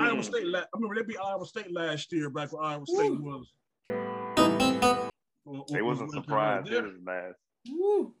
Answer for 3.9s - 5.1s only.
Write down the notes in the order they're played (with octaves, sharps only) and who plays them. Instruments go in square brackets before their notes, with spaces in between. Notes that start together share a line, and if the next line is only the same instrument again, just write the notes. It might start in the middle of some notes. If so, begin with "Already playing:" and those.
Already playing: [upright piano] A2 G3 B3
[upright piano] A2 E3 G3 B3 [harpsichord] D#4
[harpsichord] C4
B3